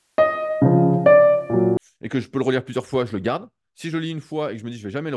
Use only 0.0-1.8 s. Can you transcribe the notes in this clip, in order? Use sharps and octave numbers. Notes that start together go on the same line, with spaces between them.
D#5
C#3 F3
D5
A#2 F#3